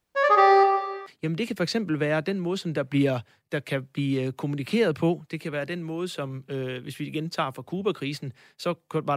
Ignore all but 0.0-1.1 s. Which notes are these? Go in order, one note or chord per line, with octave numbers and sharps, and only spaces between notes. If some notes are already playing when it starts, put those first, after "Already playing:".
C#5
D5
G#4
G4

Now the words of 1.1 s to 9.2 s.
Jamen det kan for eksempel være den måde, som der, bliver, der kan blive øh, kommunikeret på. Det kan være den måde, som, øh, hvis vi igen tager fra Kuba-krisen, så var